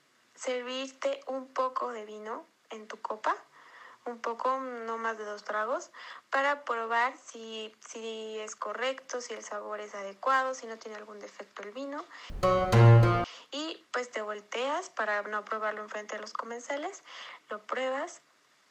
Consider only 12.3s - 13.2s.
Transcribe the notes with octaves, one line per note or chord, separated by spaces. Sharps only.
F#3
A#2
F3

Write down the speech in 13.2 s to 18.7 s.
Y pues te volteas para no probarlo enfrente de los comensales, lo pruebas